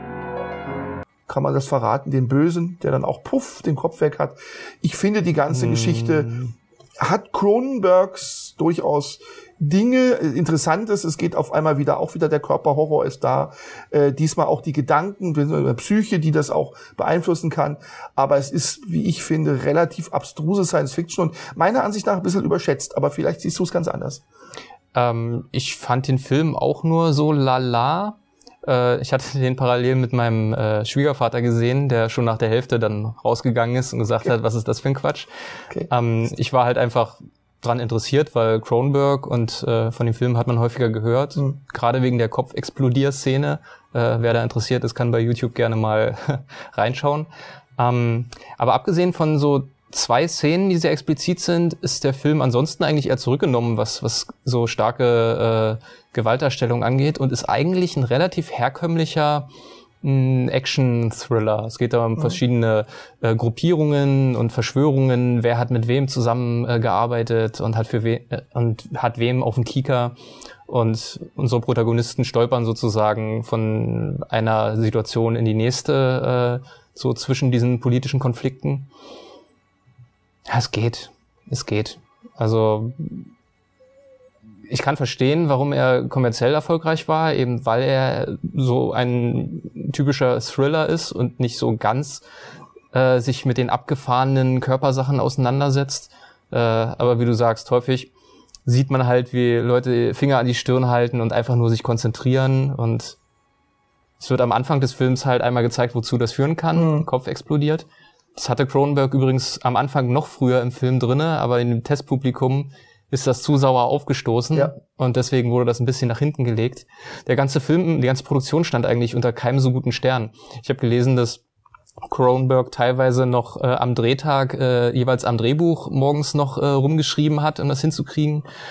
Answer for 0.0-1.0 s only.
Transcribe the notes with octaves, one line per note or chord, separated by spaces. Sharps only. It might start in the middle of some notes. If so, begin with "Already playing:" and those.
Already playing: D#2 C#3 F#3 B3 B4
B4
C#5
F5
F#1 F2 C#3